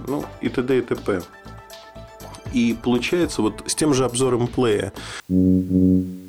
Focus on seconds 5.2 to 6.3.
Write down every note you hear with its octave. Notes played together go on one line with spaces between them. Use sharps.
F#2
F#2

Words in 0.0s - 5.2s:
ну и т.д. и т.п. И получается, вот с тем же обзором плея,